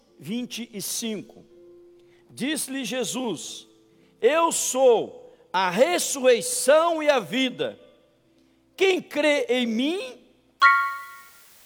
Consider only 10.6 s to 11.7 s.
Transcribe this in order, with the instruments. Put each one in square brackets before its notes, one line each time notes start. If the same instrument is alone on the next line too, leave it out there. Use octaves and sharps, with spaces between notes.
[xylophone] C#6 F6 A#6 B6 C#7